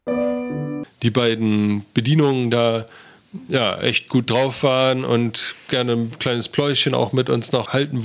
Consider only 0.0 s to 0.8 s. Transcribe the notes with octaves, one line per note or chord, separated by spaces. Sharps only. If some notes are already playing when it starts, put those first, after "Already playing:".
B3 D5
D3